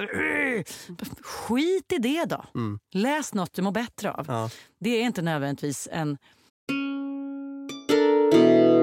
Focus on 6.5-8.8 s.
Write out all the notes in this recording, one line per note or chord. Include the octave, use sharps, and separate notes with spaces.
C#4
D6
D4 A4 A#4
B2 E3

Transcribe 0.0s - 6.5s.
Åh." Skit i det då. Läs något du mår bättre av. Ja. Det är inte nödvändigtvis en